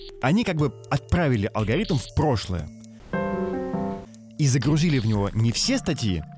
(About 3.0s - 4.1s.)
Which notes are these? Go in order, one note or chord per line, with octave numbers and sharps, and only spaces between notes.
G2 C5
F#3
C4
G2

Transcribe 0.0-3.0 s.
они как бы отправили алгоритм в прошлое